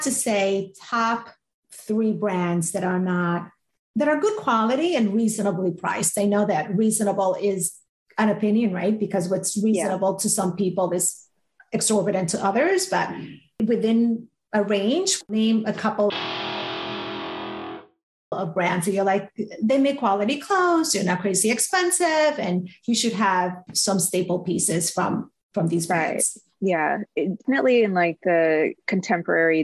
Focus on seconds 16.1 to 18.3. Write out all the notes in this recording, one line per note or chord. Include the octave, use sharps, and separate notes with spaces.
E4 F#4 G#4 B4